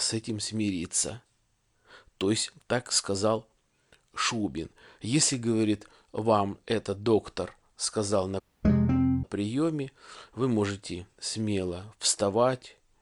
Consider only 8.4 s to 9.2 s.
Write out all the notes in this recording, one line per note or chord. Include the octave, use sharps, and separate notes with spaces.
F2 C3 G#3
C4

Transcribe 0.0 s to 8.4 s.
с этим смириться. То есть так сказал Шубин. Если, говорит, вам этот доктор сказал на